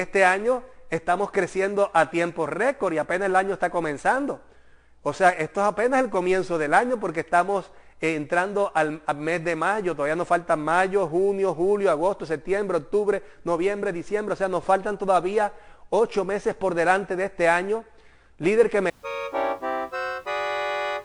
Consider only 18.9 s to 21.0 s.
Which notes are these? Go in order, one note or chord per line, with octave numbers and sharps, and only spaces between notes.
A#4 C#5 D#6
C#4 D4 E4 G4 A#4 C#5
C4 E4 G4
F#4 C5 E6
F#4 G#4 D5 B5 D#6